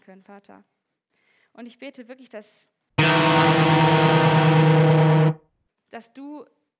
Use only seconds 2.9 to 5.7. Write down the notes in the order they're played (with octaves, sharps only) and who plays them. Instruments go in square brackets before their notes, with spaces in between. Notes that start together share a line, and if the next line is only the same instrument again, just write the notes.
[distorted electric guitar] D#3 E3